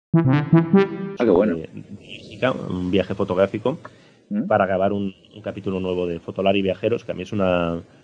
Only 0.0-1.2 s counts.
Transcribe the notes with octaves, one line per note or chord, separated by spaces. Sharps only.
E3
C3
D3
E3
G3